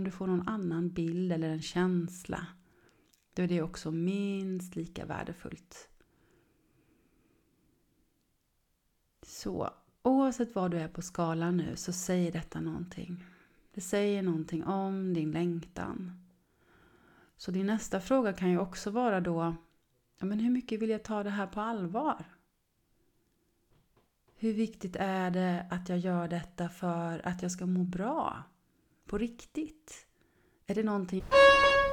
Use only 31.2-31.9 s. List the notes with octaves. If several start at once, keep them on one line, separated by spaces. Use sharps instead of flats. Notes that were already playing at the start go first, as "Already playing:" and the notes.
C#5